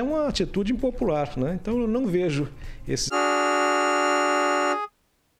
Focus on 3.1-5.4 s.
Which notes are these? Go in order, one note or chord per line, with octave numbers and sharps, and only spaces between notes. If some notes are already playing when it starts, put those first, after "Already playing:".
D4 F#4 G#4 F6